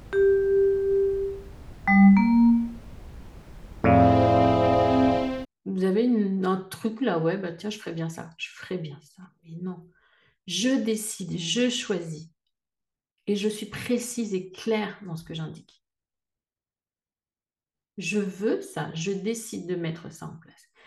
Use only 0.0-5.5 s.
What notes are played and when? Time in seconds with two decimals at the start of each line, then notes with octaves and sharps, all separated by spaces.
0.13 G4
1.88 G3
2.17 A#3
3.84 F2 A2 C4 E4 G#4 D5 F5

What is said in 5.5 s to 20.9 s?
vous avez un truc là, ouais, bah tiens, je ferais bien ça, je ferais bien ça. Mais non, je décide, je choisis. Et je suis précise et claire dans ce que j'indique. Je veux ça, je décide de mettre ça en place.